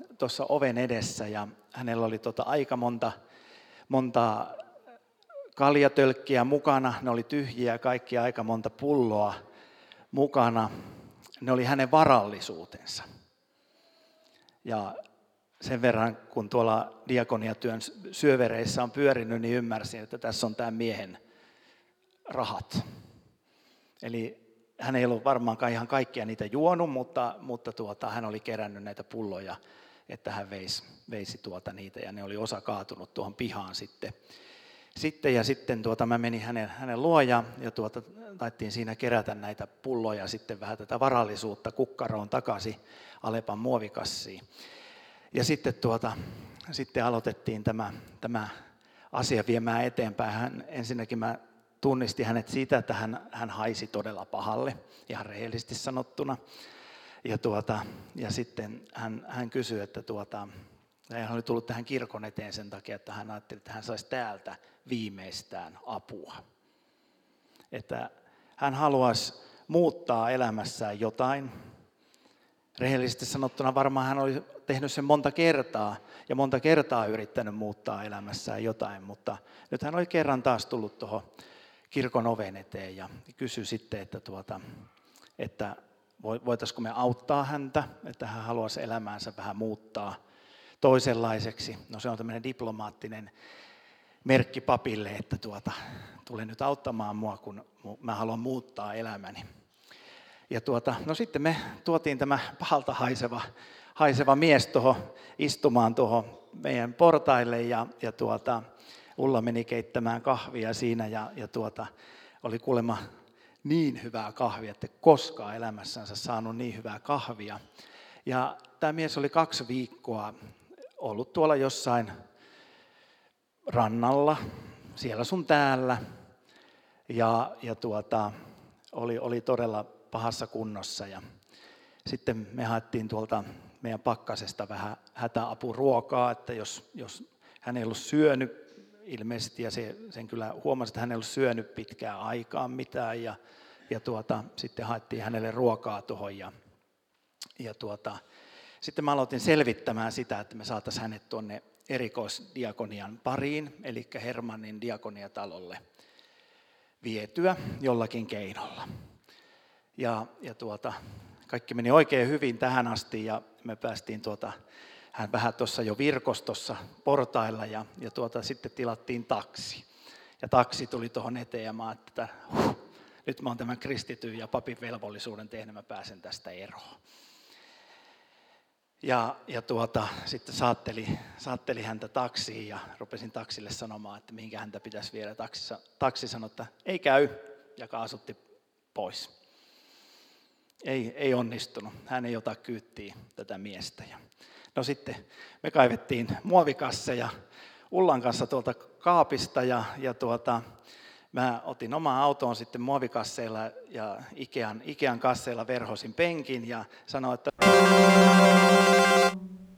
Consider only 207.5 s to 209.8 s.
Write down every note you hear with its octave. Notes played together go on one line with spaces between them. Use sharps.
F#3 G3 G4 C5 F5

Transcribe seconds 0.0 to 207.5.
tossa oven edessä ja hänellä oli tota aika monta, monta kaljatölkkiä mukana. Ne oli tyhjiä kaikki aika monta pulloa mukana. Ne oli hänen varallisuutensa. Ja sen verran, kun tuolla diakoniatyön syövereissä on pyörinyt, niin ymmärsin, että tässä on tämä miehen rahat. Eli hän ei ollut varmaankaan ihan kaikkia niitä juonut, mutta, mutta tuota, hän oli kerännyt näitä pulloja, että hän veisi, veisi tuota niitä ja ne oli osa kaatunut tuohon pihaan sitten. Sitten ja sitten tuota, mä menin hänen, hänen luo ja, ja tuota, taittiin siinä kerätä näitä pulloja sitten vähän tätä varallisuutta kukkaroon takaisin Alepan muovikassiin. Ja sitten, tuota, sitten aloitettiin tämä, tämä asia viemään eteenpäin. Hän, ensinnäkin mä tunnistin hänet siitä, että hän, hän haisi todella pahalle, ihan rehellisesti sanottuna. Ja, tuota, ja sitten hän, hän kysyi, että tuota, hän oli tullut tähän kirkon eteen sen takia, että hän ajatteli, että hän saisi täältä viimeistään apua. Että hän haluaisi muuttaa elämässään jotain. Rehellisesti sanottuna varmaan hän oli tehnyt sen monta kertaa ja monta kertaa yrittänyt muuttaa elämässään jotain, mutta nyt hän oli kerran taas tullut tuohon kirkon oven eteen ja kysyi sitten, että, tuota, että voitaisiko me auttaa häntä, että hän haluaisi elämäänsä vähän muuttaa toisenlaiseksi. No se on tämmöinen diplomaattinen merkki papille, että tuota, tule nyt auttamaan mua, kun mä haluan muuttaa elämäni. Ja tuota, no sitten me tuotiin tämä pahalta haiseva, haiseva mies tuohon istumaan tuohon meidän portaille ja, ja tuota, Ulla meni keittämään kahvia siinä ja, ja tuota, oli kuulemma niin hyvää kahvia, että koskaan elämässänsä saanut niin hyvää kahvia. Ja tämä mies oli kaksi viikkoa ollut tuolla jossain rannalla, siellä sun täällä, ja, ja tuota, oli, oli todella pahassa kunnossa. Ja sitten me haettiin tuolta meidän pakkasesta vähän hätäapuruokaa, että jos, jos hän ei ollut syönyt ilmeisesti, ja se, sen kyllä huomasi, että hän ei ollut syönyt pitkään aikaan mitään, ja, ja tuota, sitten haettiin hänelle ruokaa tuohon, ja, ja tuota, sitten mä aloitin selvittämään sitä, että me saataisiin hänet tuonne erikoisdiakonian pariin, eli Hermannin diakoniatalolle vietyä jollakin keinolla. Ja, ja tuota, kaikki meni oikein hyvin tähän asti ja me päästiin tuota, hän vähän tuossa jo virkostossa portailla ja, ja tuota, sitten tilattiin taksi. Ja taksi tuli tuohon eteen ja mä että huh, nyt mä oon tämän kristityn ja papin velvollisuuden tehnyt, mä pääsen tästä eroon. Ja, ja tuota, sitten saatteli, saatteli häntä taksiin ja rupesin taksille sanomaan, että mihinkä häntä pitäisi viedä. Taksi, taksi sanoi, että ei käy ja kaasutti pois. Ei, ei onnistunut. Hän ei ota kyyttiä tätä miestä. Ja no sitten me kaivettiin muovikasseja Ullan kanssa tuolta kaapista ja, ja tuota, Mä otin omaa autoon sitten muovikasseilla ja Ikean, Ikean kasseilla verhosin penkin ja sanoin, että